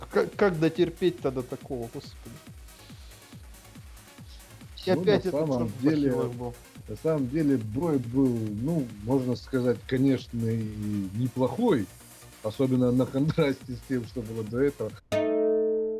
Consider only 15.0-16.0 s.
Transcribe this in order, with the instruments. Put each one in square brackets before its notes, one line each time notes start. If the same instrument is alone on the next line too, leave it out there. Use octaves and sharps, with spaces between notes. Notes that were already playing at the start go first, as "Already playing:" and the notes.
[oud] A3 D#4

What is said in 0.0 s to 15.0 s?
Как, как дотерпеть-то до такого, господи. И Ну, опять на этот самом деле- был. На самом деле бой был, ну, можно сказать, конечно, и неплохой. Особенно на контрасте с тем, что было до этого.